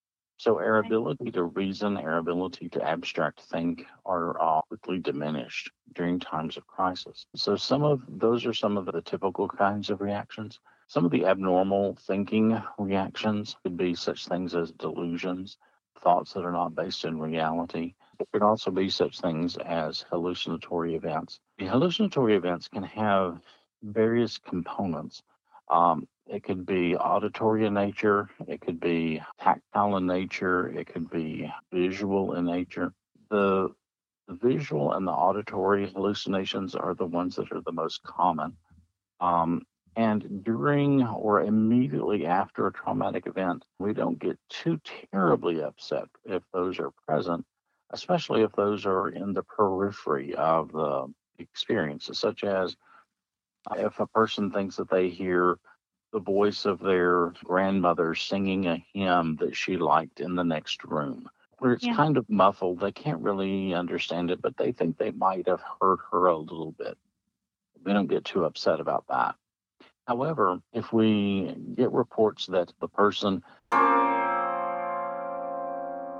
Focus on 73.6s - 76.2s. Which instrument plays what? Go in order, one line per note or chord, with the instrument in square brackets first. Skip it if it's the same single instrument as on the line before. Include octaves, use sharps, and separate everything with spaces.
[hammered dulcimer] F3 A#3 C4 C#4